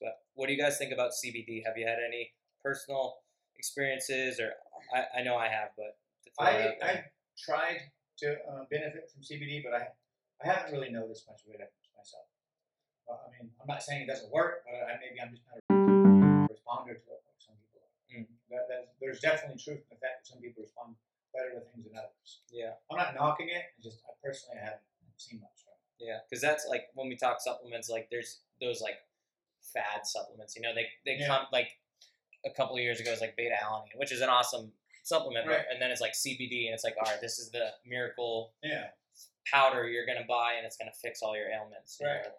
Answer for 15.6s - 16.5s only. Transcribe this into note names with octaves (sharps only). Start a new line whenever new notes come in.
G3
G3
G2
D3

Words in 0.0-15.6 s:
But what do you guys think about CBD? Have you had any personal experiences, or I, I know I have, but I. I tried to uh, benefit from CBD, but I I haven't really noticed much of it myself. Well, I mean, I'm not saying it doesn't work, but I, maybe I'm just not